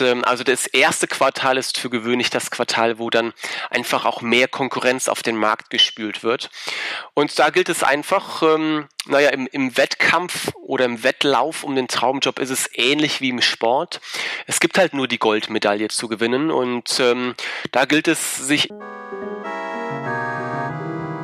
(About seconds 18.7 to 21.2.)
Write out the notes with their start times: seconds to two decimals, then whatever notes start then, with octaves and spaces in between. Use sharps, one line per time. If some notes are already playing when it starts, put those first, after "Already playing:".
Already playing: G#3
18.80 B3 G4 C#5
19.12 G3
19.22 G#3
19.32 G3
19.43 C#4 E4 A#4 E5
19.74 A#3
19.90 C#3
20.05 B2 A#3 D#4 G4 C#5 G#5
20.37 B2
20.53 C#3
20.68 D#3 A#3 C#4 E4 G#4 B4
20.80 G3
20.84 E3
21.00 D#3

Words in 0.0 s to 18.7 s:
ähm, also das erste Quartal ist für gewöhnlich das Quartal, wo dann einfach auch mehr Konkurrenz auf den Markt gespült wird. Und da gilt es einfach, ähm, naja, im, im Wettkampf oder im Wettlauf um den Traumjob ist es ähnlich wie im Sport. Es gibt halt nur die Goldmedaille zu gewinnen und ähm, da gilt es, sich